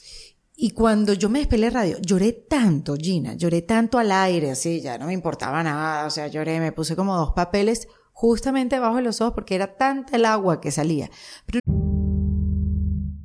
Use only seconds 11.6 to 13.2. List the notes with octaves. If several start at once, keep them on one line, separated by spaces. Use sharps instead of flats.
G1 D#2 D3 G3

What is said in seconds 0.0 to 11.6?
y cuando yo me despelé de radio, lloré tanto, Gina, lloré tanto al aire, así, ya no me importaba nada, o sea, lloré, me puse como dos papeles justamente debajo de los ojos porque era tanta el agua que salía. Pero